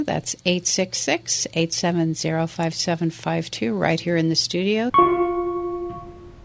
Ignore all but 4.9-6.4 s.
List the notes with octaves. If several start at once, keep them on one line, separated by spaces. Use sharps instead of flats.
F4 C#6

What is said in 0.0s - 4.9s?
That's 866 870 5752 right here in the studio.